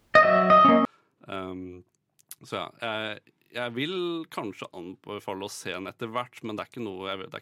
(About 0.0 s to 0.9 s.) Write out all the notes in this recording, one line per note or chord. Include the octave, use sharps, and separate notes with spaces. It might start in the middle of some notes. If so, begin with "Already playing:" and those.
D#5
F#3 E5
D#5
A#3 C#4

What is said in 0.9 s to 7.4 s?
Um, så ja, jeg, jeg vil kanskje anbefale å se den etter hvert, men det er ikke noe jeg, det er